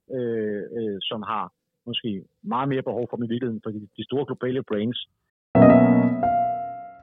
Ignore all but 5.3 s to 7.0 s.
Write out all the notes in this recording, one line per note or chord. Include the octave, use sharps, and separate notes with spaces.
B2 F#3 A#3 C#4 E5
D#5
E5
F5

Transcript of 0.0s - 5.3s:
øh, øh, som har måske meget mere behov for dem i virkeligheden, fordi de store globale brands